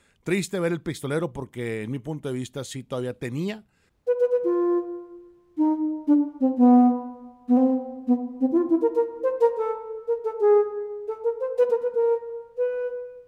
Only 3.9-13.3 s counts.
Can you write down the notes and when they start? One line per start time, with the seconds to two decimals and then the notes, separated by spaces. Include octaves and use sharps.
4.07 B4
4.20 B4
4.32 B4
4.44 F4
5.58 D#4
6.07 D4
6.41 C4
6.58 B3
7.48 B3
7.57 C4
8.07 B3
8.41 C4
8.52 E4
8.57 F4
8.70 E4
8.82 A#4
8.95 A#4
9.23 C5
9.41 A#4
9.57 A4
10.08 A#4
10.24 A4
10.40 G#4
11.08 A4
11.24 A#4
11.41 C5
11.58 B4
11.70 A#4
11.82 B4
11.95 A#4
12.58 B4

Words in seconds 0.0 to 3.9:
triste ver el pistolero porque en mi punto de vista sí todavía tenía,